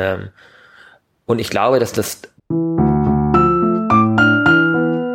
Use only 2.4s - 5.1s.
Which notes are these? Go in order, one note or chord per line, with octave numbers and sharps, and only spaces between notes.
E3
D2
D2
F3 E6
A3
A2 D6
D4 F6
E3 F6
B3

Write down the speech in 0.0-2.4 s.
Ähm, und ich glaube, dass das